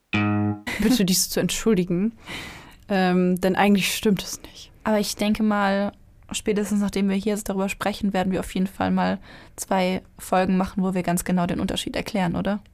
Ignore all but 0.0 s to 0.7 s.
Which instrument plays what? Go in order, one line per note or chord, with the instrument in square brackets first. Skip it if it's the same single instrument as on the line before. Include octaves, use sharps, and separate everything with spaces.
[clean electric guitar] G#2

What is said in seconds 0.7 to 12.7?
Bitte dies zu entschuldigen. Ähm, denn eigentlich stimmt es nicht. Aber ich denke mal, spätestens nachdem wir hier jetzt darüber sprechen, werden wir auf jeden Fall mal zwei Folgen machen, wo wir ganz genau den Unterschied erklären, oder?